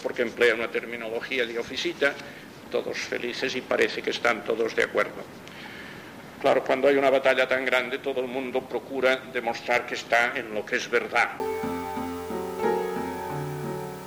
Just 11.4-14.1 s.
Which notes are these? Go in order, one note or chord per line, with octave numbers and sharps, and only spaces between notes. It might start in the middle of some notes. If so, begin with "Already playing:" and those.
Already playing: F2 G4 A4
F2
F2
F#3
A4
F#3 G#4 A#4
F2
D3
F#3